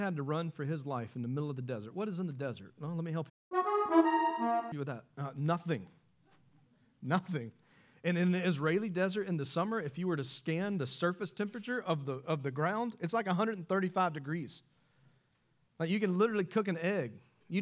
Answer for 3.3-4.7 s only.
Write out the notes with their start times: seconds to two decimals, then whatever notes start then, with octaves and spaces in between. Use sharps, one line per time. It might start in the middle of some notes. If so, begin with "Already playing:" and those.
3.53 F#4
3.65 G#4
3.90 E4
4.05 A#5
4.40 A#3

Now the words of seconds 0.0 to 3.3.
had to run for his life in the middle of the desert. What is in the desert? Well, let me help